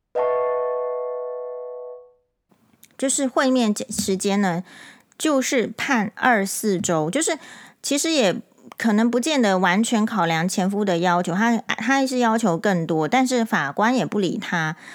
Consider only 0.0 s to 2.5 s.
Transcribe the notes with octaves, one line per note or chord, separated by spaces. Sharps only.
B4 D#5 E5 F#5 A5 C#6